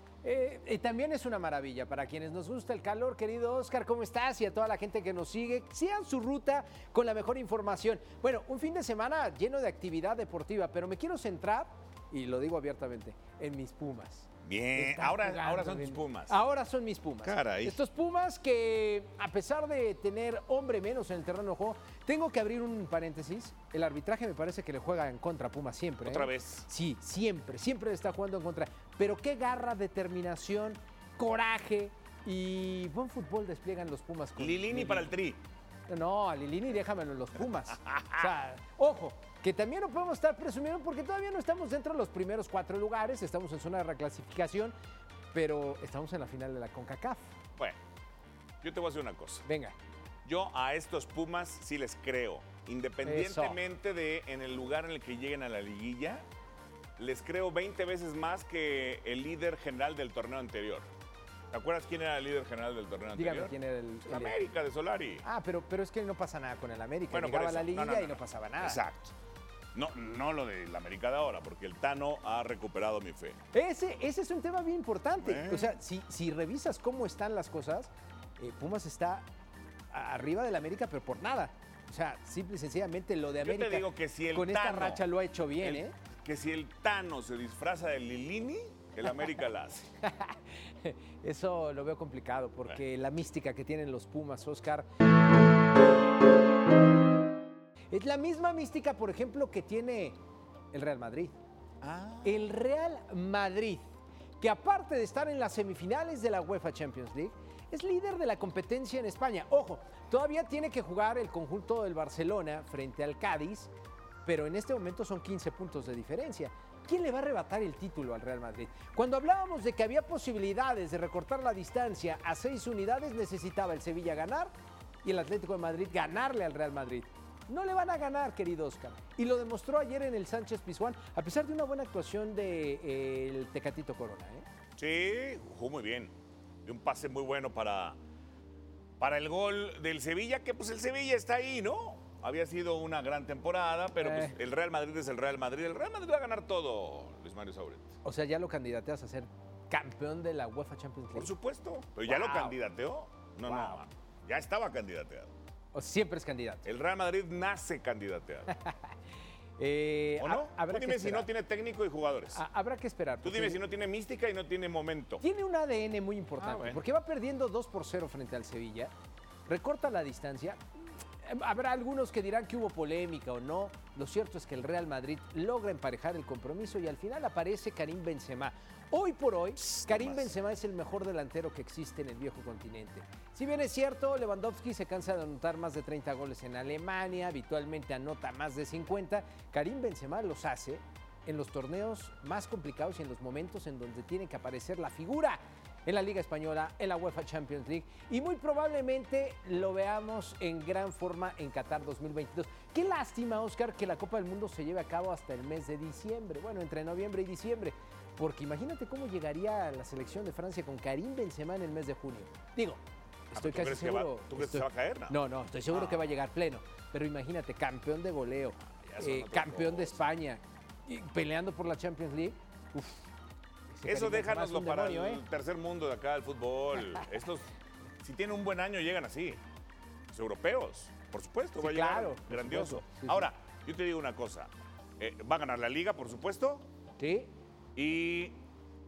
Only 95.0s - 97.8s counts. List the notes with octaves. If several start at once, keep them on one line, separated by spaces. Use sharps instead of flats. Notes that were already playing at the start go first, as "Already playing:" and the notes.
Already playing: A2 E3 A3
A2 E3 A3
A3 C#4 G#4 C5
A3 C#4 G#4 C5
E3 C4 D#4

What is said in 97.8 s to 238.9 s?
es la misma mística, por ejemplo, que tiene el Real Madrid. Ah. El Real Madrid, que aparte de estar en las semifinales de la UEFA Champions League, es líder de la competencia en España. Ojo, todavía tiene que jugar el conjunto del Barcelona frente al Cádiz, pero en este momento son 15 puntos de diferencia. ¿Quién le va a arrebatar el título al Real Madrid? Cuando hablábamos de que había posibilidades de recortar la distancia a seis unidades, necesitaba el Sevilla ganar y el Atlético de Madrid ganarle al Real Madrid. No le van a ganar, querido Oscar. Y lo demostró ayer en el Sánchez Pizjuán, a pesar de una buena actuación del de, eh, Tecatito Corona. ¿eh? Sí, jugó muy bien. Y un pase muy bueno para, para el gol del Sevilla, que pues el Sevilla está ahí, ¿no? Había sido una gran temporada, pero pues, Eh. el Real Madrid es el Real Madrid. El Real Madrid va a ganar todo, Luis Mario Sauret. O sea, ya lo candidateas a ser campeón de la UEFA Champions Por League. supuesto. Pero ya lo candidateó. No, Wow. no. Ya estaba candidateado. O siempre es candidato. El Real Madrid nace candidateado. Eh, ¿O no? Tú dime si no tiene técnico y jugadores. Ha- Habrá que esperar. Tú dime si no tiene mística y no tiene momento. Tiene un ADN muy importante, Ah, bueno. porque va perdiendo 2 por 0 frente al Sevilla, recorta la distancia. Habrá algunos que dirán que hubo polémica o no. Lo cierto es que el Real Madrid logra emparejar el compromiso y al final aparece Karim Benzema. Hoy por hoy, Karim. Benzema es el mejor delantero que existe en el viejo continente. Si bien es cierto, Lewandowski se cansa de anotar más de 30 goles en Alemania, habitualmente anota más de 50, Karim Benzema los hace en los torneos más complicados y en los momentos en donde tiene que aparecer la figura en la Liga Española, en la UEFA Champions League y muy probablemente lo veamos en gran forma en Qatar 2022. Qué lástima, Oscar, que la Copa del Mundo se lleve a cabo hasta el mes de diciembre, bueno, entre noviembre y diciembre, porque imagínate cómo llegaría la selección de Francia con Karim Benzema en el mes de junio. Digo, estoy ¿tú casi seguro. tú crees que estoy- se va a caer? No. No, no, estoy seguro Ah. que va a llegar pleno, pero imagínate, campeón de goleo, son eh, campeón de. España, peleando por la Champions League. Uf, Eso déjanoslo para demonio, el ¿eh? tercer mundo de acá del fútbol. Estos, si tienen un buen año, llegan así. Los europeos, por supuesto, Sí, va a llegar claro, grandioso. sí. Ahora, yo te digo una cosa. Eh, va a ganar la liga, por supuesto, Sí, y